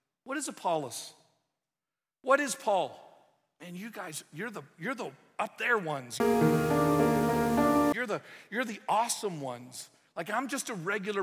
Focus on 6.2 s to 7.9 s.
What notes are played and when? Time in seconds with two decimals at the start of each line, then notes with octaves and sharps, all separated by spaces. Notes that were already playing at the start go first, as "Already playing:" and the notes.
Already playing: A#3 G#4
6.41 D#3
6.70 D4
6.99 A#3
7.29 A#3
7.57 D4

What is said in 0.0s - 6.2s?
What is Apollos? What is Paul? And you guys, you're the, you're the up there ones.